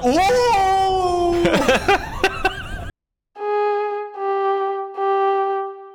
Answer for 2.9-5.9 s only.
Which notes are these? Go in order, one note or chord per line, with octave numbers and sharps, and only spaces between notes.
G#4
G4
G4